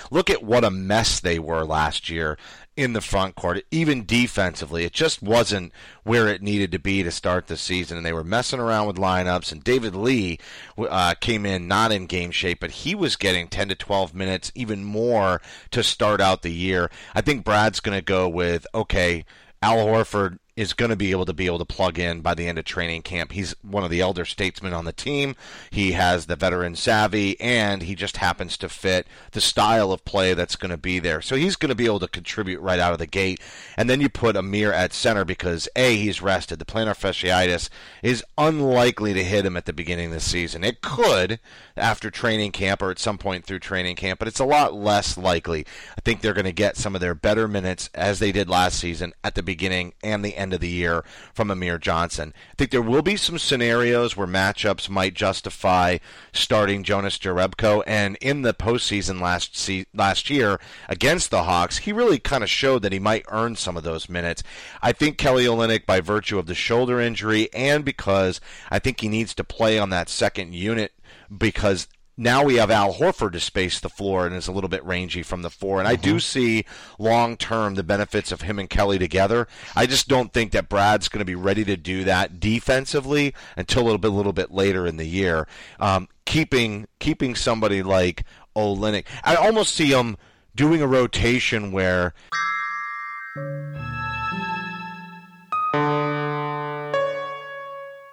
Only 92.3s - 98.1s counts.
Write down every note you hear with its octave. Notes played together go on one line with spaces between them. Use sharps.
D6 E6 G6 G#6 A#6 C7
D3 C#5
D2 A#2 A5 E6 G#6
F3 G3
D#6
D3
C#5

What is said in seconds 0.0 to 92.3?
Look at what a mess they were last year in the front court, even defensively. It just wasn't where it needed to be to start the season, and they were messing around with lineups. And David Lee uh, came in not in game shape, but he was getting 10 to 12 minutes, even more, to start out the year. I think Brad's going to go with okay, Al Horford is going to be able to be able to plug in by the end of training camp. He's one of the elder statesmen on the team. He has the veteran savvy, and he just happens to fit the style of play that's going to be there. So he's going to be able to contribute right out of the gate. And then you put Amir at center because a he's rested. The plantar fasciitis is unlikely to hit him at the beginning of the season. It could after training camp or at some point through training camp, but it's a lot less likely. I think they're going to get some of their better minutes as they did last season at the beginning and the end of the year from Amir Johnson. I think there will be some scenarios where matchups might justify starting Jonas Jerebko, and in the postseason last se- last year against the Hawks, he really kind of showed that he might earn some of those minutes. I think Kelly Olynyk, by virtue of the shoulder injury and because I think he needs to play on that second unit because now we have Al Horford to space the floor and is a little bit rangy from the four. And I do see long term the benefits of him and Kelly together. I just don't think that Brad's going to be ready to do that defensively until a little bit, little bit later in the year. Um, keeping keeping somebody like Olynyk, I almost see him doing a rotation where